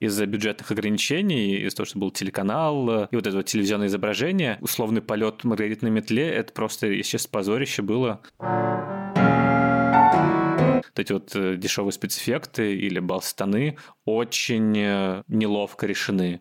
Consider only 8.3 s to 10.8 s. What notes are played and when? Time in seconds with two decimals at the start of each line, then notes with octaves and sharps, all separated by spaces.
8.41 A#2 D3 F#3
8.87 G3
9.16 E1 F#3 A#3 C#4 F5 A#5
9.93 F#5 A5
10.12 D3 D#3 F#3 D4 E4 F#4
10.58 D#3 B3 C4